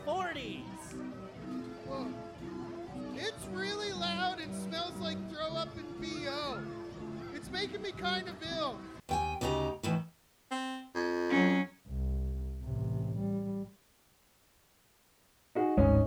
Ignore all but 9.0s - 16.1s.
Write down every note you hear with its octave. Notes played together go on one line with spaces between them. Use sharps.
D#2 G5 G#5
D2 C#3 D#4 G4 A#5
A2 D#3 E3
C4
F2
F#3 C#4
C2
A1 C3
G3
D#4 F#4 G#4
D1 G#1 G#3 C#4 D#4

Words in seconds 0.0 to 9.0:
40s. Whoa. It's really loud and smells like throw up and BO. It's making me kind of ill.